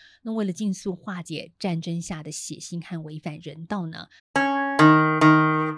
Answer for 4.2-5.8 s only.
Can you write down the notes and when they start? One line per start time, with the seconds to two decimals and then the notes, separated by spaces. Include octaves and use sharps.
4.36 C#4
4.79 D#3
5.21 D#3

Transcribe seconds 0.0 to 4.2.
那为了尽速化解战争下的血腥和违反人道呢？